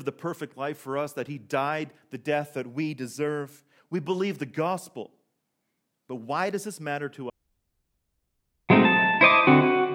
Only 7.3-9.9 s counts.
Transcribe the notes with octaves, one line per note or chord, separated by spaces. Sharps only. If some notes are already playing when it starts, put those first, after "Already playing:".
F#3 G#3 A3 C4 D#4
A5
E4 C5 D#5 D6
D3 C4 F#4
F#4